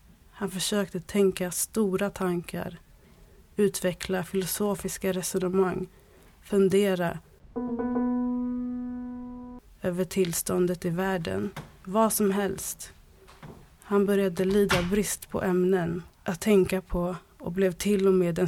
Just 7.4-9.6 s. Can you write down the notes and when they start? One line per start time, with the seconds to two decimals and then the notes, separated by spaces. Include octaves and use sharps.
7.56 B3
7.67 A#3
7.79 B3
7.95 B3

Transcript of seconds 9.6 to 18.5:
över tillståndet i världen, vad som helst. Han började lida brist på ämnen att tänka på och blev till och med en